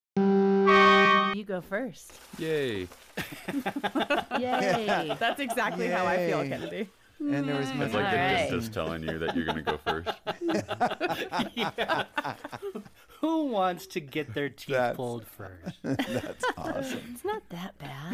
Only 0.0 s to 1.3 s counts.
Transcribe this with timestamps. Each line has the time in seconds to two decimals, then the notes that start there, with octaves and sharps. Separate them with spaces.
0.17 G3
0.67 G4 D#5 C#6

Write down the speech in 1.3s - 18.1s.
you go first. Yay. Yay! That's exactly how I feel, Kennedy. And there was It's like All the right. dentist telling you that you're going to go first. Who wants to get their teeth That's- pulled first? That's awesome. it's not that bad.